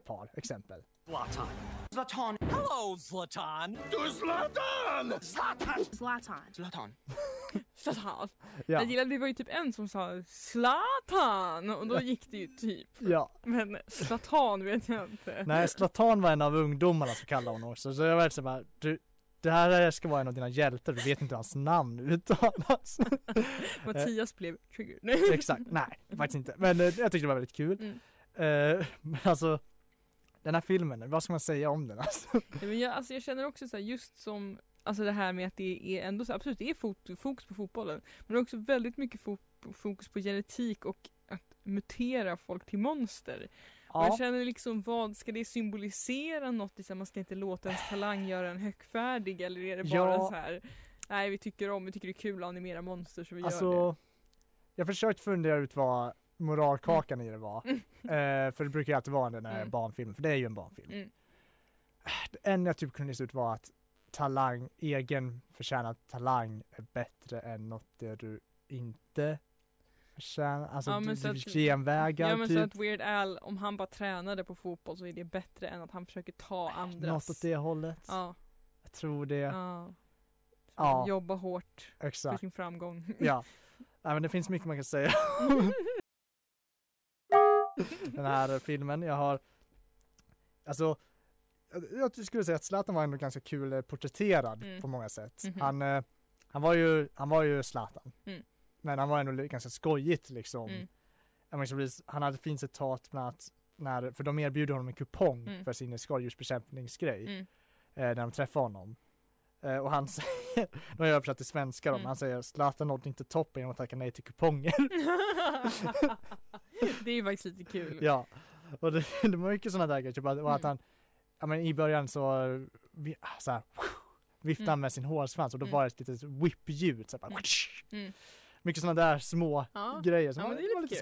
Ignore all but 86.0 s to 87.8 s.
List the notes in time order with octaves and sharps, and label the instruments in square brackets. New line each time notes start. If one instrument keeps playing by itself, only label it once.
[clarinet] G#4 [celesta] F5 G5 D6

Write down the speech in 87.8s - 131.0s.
den här filmen. Jag har, alltså, jag- skulle säga att Zlatan var ändå ganska kul eh, porträtterad Mm. på många sätt. Mhm. Han, eh, han var ju, han var ju Zlatan. Mm. Men han var ändå ganska skojigt liksom. Mm. Han hade ett fint citat bland annat när, för de erbjuder honom en kupong Mm. för sin skadedjursbekämpningsgrej. Mm. eh, när de träffar honom. Eh, och han säger, nu har jag översatt till svenska då, Mm. men han säger Zlatan nådde inte toppen genom att tacka nej till kuponger. det är ju faktiskt lite kul. ja, och det, det var mycket sådana där grejer, typ att, och att Mm. han, ja men i början så, vi, så här, viftade han Mm. med sin hårsvans och då Mm. var det ett litet whip-ljud, så här, bara, Mm. mycket sådana där små Ja. grejer som Ja, var, det var lite kul.